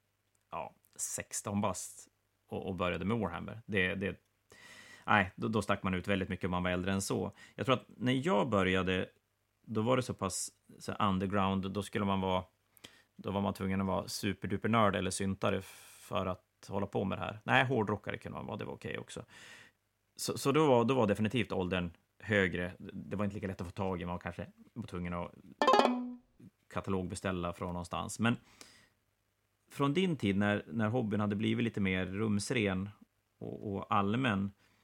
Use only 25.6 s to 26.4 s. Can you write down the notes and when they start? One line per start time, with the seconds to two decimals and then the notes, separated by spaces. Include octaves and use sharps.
25.62 D4
25.67 C5
25.73 G#4
25.79 C#4
25.85 B3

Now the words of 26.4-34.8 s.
katalogbeställa från någonstans. Men från din tid, när, när hobbyn hade blivit lite mer rumsren och, och allmän,